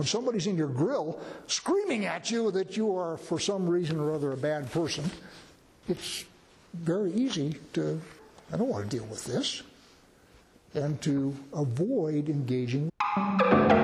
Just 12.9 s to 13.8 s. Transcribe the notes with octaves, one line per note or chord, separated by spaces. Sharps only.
G#5 B5 C6 D6 D#6
G3
B4 C5 G#5 D6 D#6
G1 E2 A3 D4 F#4
A#4 E5 F5 G5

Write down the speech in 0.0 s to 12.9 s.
somebody's in your grill screaming at you that you are, for some reason or other, a bad person, it's very easy to, I don't want to deal with this, and to avoid engaging